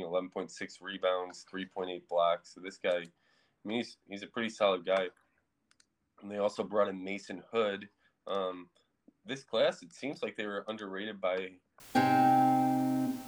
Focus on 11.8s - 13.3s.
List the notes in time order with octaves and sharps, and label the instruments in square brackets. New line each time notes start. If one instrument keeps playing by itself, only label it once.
[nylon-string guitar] C3 C4 D#4 G5 G#5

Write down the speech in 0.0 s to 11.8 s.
11.6 rebounds, 3.8 blocks. So this guy, I mean, he's, he's a pretty solid guy. And they also brought in Mason Hood. Um, this class, it seems like they were underrated by